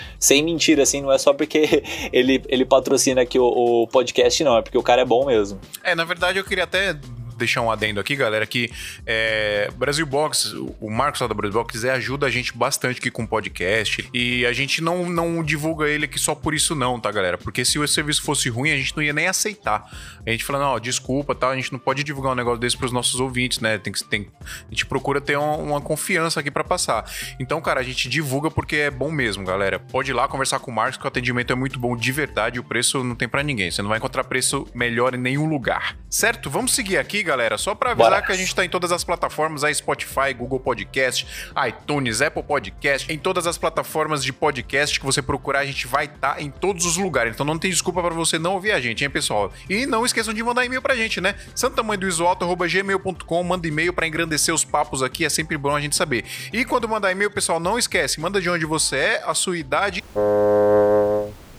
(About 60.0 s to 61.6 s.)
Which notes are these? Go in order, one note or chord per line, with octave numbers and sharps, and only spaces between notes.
G#2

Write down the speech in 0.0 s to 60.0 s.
sem mentira assim, não é só porque ele ele patrocina aqui o, o podcast não, é porque o cara é bom mesmo. É, na verdade eu queria até deixar um adendo aqui, galera, que é, Brasil Box, o Marcos lá da Brasil Box, é, ajuda a gente bastante aqui com podcast e a gente não, não divulga ele aqui só por isso não, tá, galera? Porque se o serviço fosse ruim, a gente não ia nem aceitar. A gente fala, não, desculpa, tá? A gente não pode divulgar um negócio desse pros nossos ouvintes, né? Tem que, tem, a gente procura ter uma, uma confiança aqui para passar. Então, cara, a gente divulga porque é bom mesmo, galera. Pode ir lá conversar com o Marcos, que o atendimento é muito bom de verdade, o preço não tem para ninguém. Você não vai encontrar preço melhor em nenhum lugar. Certo? Vamos seguir aqui, galera galera. Só para avisar Bora. que a gente tá em todas as plataformas, aí Spotify, Google Podcast, iTunes, Apple Podcast, em todas as plataformas de podcast que você procurar, a gente vai estar tá em todos os lugares. Então não tem desculpa para você não ouvir a gente, hein, pessoal? E não esqueçam de mandar e-mail pra gente, né? santamanhodoisoalto.gmail.com, manda e-mail para engrandecer os papos aqui, é sempre bom a gente saber. E quando mandar e-mail, pessoal, não esquece, manda de onde você é, a sua idade